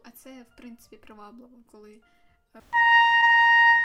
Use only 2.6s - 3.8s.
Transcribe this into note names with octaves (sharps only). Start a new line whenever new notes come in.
A#5
A#5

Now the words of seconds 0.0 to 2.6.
а це, в принципі, привабливо, коли е,